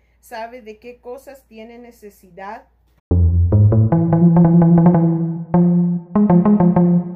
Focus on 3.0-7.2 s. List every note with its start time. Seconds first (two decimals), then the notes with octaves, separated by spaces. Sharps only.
3.11 F2
3.23 E2
3.31 F2
3.52 G#2
3.72 A2
3.92 E3
4.13 E3
4.21 F3
4.29 E3
4.36 F3
4.45 E3
4.53 F3
4.62 E3
4.70 F3
4.78 E3
4.86 F3
4.94 E3
5.54 F3
6.15 G#3
6.30 F3
6.45 G#3
6.60 F3
6.76 F3